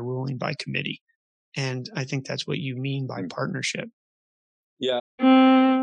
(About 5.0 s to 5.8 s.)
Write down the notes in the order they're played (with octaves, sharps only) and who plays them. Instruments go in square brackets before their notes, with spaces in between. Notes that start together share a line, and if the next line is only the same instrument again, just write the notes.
[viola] C4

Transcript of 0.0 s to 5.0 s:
ruling by committee. And I think that's what you mean by partnership. Yeah,